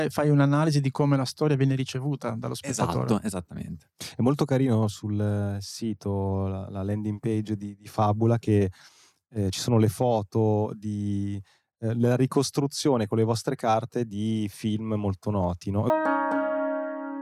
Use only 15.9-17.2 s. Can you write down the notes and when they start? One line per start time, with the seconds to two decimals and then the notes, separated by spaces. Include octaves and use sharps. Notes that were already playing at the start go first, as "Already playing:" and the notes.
Already playing: D#4
16.05 C#4
16.31 C#4